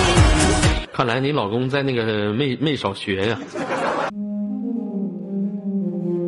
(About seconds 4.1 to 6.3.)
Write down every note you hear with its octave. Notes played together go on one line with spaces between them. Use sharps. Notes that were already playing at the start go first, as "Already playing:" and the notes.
Already playing: G#3
C4
A#3
G#3
G3
F3
G3
G#3
G3
F3
G3
F3